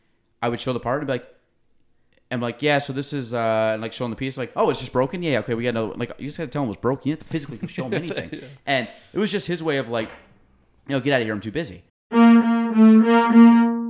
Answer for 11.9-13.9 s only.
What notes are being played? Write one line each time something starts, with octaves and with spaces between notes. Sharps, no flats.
A#3
A#3
A3
A#3
A#3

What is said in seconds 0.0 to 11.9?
I would show the part and be like, I'm like, yeah, so this is uh, and like showing the piece, like, oh, it's just broken. Yeah, okay, we got no like you just got to tell him it was broken. You have to physically show him anything, and it was just his way of like, you know, get out of here. I'm too busy.